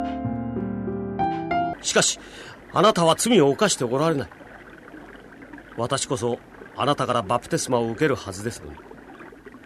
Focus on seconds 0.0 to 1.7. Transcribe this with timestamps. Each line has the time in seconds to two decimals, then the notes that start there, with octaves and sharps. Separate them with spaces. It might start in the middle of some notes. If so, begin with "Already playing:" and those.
Already playing: D2 C4 F5
0.24 A#2
0.56 G3
0.87 G4
1.19 E3 G5
1.51 F5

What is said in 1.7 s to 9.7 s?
しかし、あなたは罪を犯しておられない。私こそ、あなたからバプテスマを受けるはずですのに。